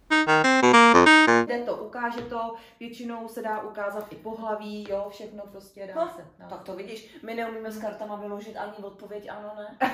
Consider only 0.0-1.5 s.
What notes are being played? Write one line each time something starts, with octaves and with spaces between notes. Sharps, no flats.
D#4
D#3
C4
B2
A#3
F2
D#4
A#2